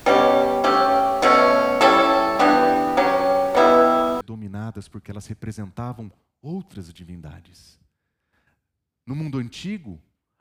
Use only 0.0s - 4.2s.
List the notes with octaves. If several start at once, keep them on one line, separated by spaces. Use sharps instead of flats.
B2 G3 C#4 G4
A3 C#4 G4
B2 A3 C#4
G3 C#4 E4 A4
E3 B3 D4 G4
F#3 C#4 G4
B2 G3 B3 E4